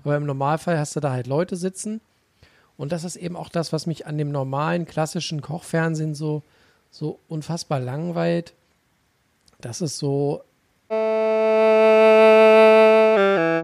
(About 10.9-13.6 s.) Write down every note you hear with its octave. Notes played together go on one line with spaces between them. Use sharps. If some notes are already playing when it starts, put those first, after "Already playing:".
Already playing: A3
G3
E3